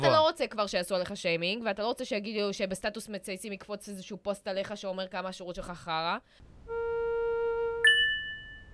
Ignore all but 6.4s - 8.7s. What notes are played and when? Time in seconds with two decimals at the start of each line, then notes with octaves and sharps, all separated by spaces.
6.69 A#4
7.84 A6 F#7